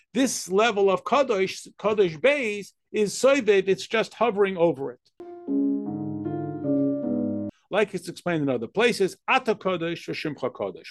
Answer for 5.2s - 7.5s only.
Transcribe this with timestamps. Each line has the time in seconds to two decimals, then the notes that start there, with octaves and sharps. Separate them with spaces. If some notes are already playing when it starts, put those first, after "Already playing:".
Already playing: F4
5.47 G#3 C#4
5.86 G#2 D3
6.24 D3 F4
6.64 C#3 D4
7.03 G#2 B3